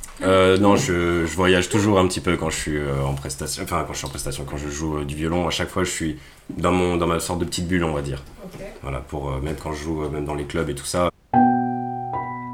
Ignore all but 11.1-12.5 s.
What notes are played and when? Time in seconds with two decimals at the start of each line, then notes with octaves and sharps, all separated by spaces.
11.33 B2 B3 G5
12.13 B5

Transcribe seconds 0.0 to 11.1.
Euh, non, je, je voyage toujours un petit peu quand je suis euh, en prestation. Enfin, quand je suis en prestation, quand je joue euh, du violon, à chaque fois, je suis dans, mon, dans ma sorte de petite bulle, on va dire. Ok. Voilà, pour, euh, même quand je joue, même dans les clubs et tout ça.